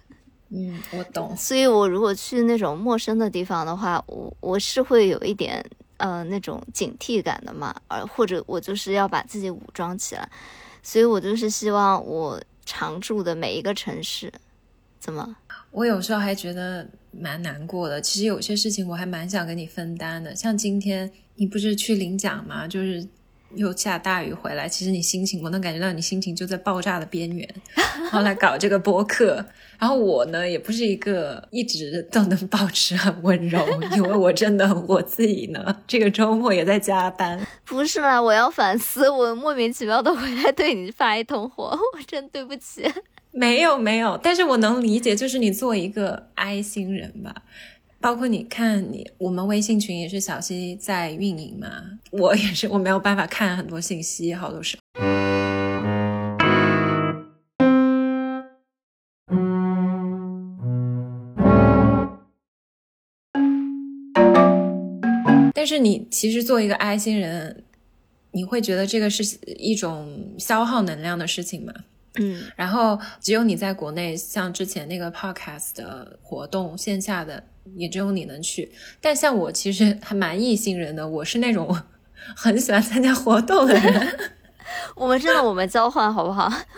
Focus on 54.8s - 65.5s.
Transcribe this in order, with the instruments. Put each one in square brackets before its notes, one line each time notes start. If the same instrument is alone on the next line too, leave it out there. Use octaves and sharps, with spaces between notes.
[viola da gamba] G2 B4
G#2
[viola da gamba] G#2 B3 F#4 [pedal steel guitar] D#3 E4
[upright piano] C4
[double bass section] F#3
B2
C#2 A2 G3 A3 C4 C#4
[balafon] C#4
G3 A#3 F4 D5 A#5
F#3 C4 C5 D5 E5 D6
A#3
D3 A3 A#3 C#4 G5